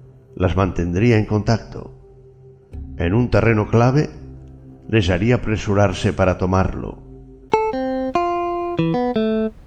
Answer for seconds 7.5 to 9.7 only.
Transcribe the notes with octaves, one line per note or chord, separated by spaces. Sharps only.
A4
C4
F4
E3
B3
A3